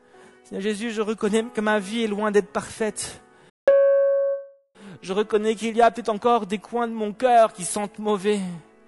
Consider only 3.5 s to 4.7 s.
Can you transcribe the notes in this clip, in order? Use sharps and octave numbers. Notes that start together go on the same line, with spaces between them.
C#5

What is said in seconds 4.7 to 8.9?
Je reconnais qu'il y a peut-être encore des coins de mon cœur qui sentent mauvais.